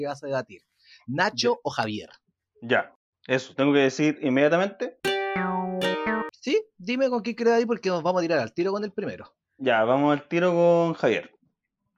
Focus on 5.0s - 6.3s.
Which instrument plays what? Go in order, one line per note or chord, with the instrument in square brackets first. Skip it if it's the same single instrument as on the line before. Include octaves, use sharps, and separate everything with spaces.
[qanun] G4 D5
[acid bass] F#3
[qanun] D#4 A#4 D5
[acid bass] A3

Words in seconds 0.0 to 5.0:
vas a debatir. Nacho o Javier. ya. Eso, tengo que decir inmediatamente.